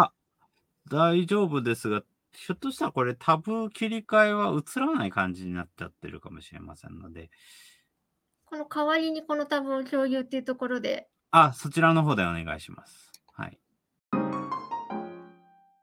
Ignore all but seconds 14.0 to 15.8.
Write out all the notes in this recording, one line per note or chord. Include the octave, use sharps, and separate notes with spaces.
C#3 G3 C4 D#4 D#6
C#6
C6
A#5
F3 G#3 C#4 G5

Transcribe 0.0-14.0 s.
あ大丈夫ですが、ひょっとしたらこれタブ切り替えは映らない感じになっちゃってるかもしれませんので。この代わりにこのタブを共有っていうところで。あ、そちらの方でお願いします。はい。